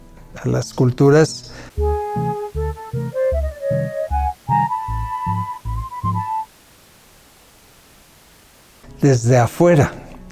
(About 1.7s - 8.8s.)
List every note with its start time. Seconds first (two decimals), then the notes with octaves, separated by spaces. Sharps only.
1.77 D2 G#4
2.16 C3 E3 A3
2.55 D2 A4
2.74 A4
2.93 C3 E3 A3 A#4
3.13 C5 D5
3.32 C#2 E5
3.41 D#5
3.51 D5
3.60 C#5 D#5
3.71 C3 D#3 G3
4.10 C#2 F#5 G#5
4.49 C3 D#3 G3 G#5 A#5
4.68 A5 B5
4.88 A1
5.26 G#2 F3
5.65 A1 B5
5.77 C6
5.90 B5
6.02 G#2 F3 C6
6.14 A5 B5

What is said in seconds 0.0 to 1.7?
a las culturas